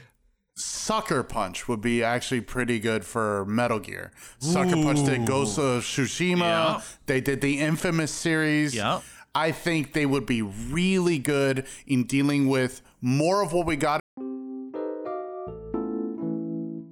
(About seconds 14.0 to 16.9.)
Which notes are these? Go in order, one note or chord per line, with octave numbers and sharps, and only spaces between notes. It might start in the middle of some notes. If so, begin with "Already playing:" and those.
C4 G4
D#4 G4 A4 B4 C5 D#5
F#4 D#5 F5 D6
A1 A4
A3 B3 C#4 E4 F4 A4
E3 A3 C#4 E4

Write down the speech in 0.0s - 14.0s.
Sucker Punch would be actually pretty good for Metal Gear. Sucker Punch did Ghost of Tsushima. Yeah. They did the Infamous series. Yeah. I think they would be really good in dealing with more of what we got